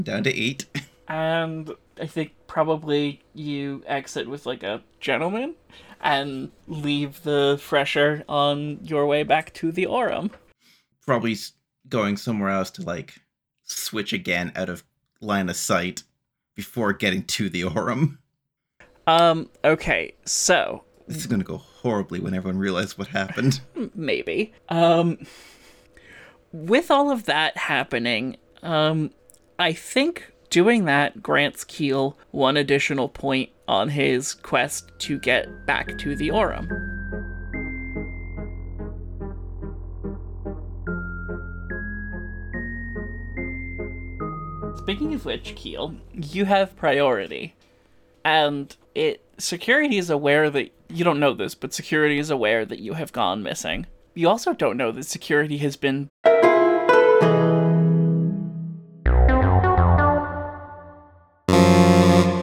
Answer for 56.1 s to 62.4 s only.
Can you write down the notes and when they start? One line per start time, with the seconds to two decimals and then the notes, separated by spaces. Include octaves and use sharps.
56.26 A#4 E5
56.42 E4 F4 G#4
56.89 A4 B4
57.21 C2 E3 G#4 D#5
59.06 B1
59.28 C4
59.42 F#2
59.63 F#4
59.78 F2
59.98 D4
61.48 F#2 F3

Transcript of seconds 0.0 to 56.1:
down to eight. and I think probably you exit with like a gentleman and leave the fresher on your way back to the Aurum. Probably going somewhere else to like switch again out of line of sight before getting to the Aurum. Um, okay, so this is gonna go horribly when everyone realizes what happened. Maybe. Um with all of that happening, um I think doing that grants Keel one additional point on his quest to get back to the Aurum. Speaking of which, Keel, you have priority. And it security is aware that you don't know this, but security is aware that you have gone missing. You also don't know that security has been